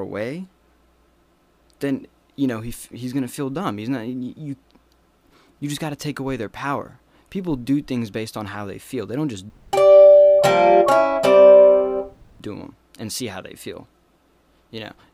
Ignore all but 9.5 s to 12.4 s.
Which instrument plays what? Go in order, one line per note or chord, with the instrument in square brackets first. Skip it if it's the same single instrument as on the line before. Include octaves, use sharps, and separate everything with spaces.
[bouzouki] G4 D5
F3 G3 A#3 G4
C#4 E4
G3 C4 D5